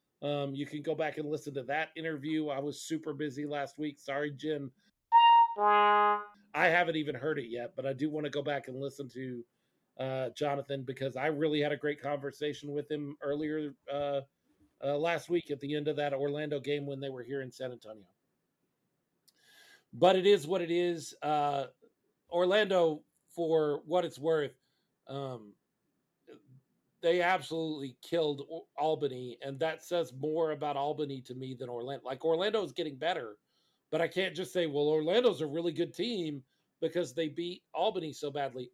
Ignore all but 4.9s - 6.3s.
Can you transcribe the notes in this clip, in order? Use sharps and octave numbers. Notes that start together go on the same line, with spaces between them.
A#5
G#3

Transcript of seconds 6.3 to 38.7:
I haven't even heard it yet, but I do want to go back and listen to uh, Jonathan because I really had a great conversation with him earlier uh, uh, last week at the end of that Orlando game when they were here in San Antonio. But it is what it is. Uh, Orlando, for what it's worth, um, they absolutely killed Albany, and that says more about Albany to me than Orlando. Like Orlando is getting better, but I can't just say, well, Orlando's a really good team because they beat Albany so badly.